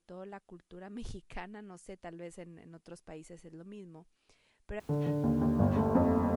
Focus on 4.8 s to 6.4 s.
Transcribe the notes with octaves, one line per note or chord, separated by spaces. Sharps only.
D3
D3
D#2
D#2
G1
A3
F2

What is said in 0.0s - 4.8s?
todo la cultura mexicana, no sé, tal vez en, en otros países es lo mismo, pero